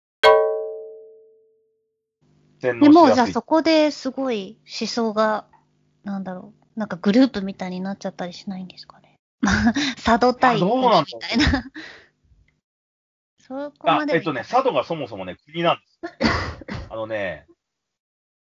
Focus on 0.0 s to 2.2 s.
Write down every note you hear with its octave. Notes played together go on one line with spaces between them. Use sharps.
A4 C#5 D#5 G5 B5 C#6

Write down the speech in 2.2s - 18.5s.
洗でも、じゃあ。そこですごい思想が、なんだろう、なんかグループみたいになっちゃったりしないんですかね。まあ、佐渡対みたいな。そこまで、あえっとね、佐渡がそもそもね、国なんです。あのね、